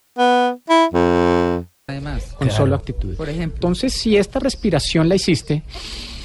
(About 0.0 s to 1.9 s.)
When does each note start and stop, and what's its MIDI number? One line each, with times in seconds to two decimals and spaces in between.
0.18 0.50 59
0.70 0.85 64
0.94 1.57 41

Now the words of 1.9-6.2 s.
además. Con Claro. solo actitudes. Por ejemplo. Entonces, si esta respiración la hiciste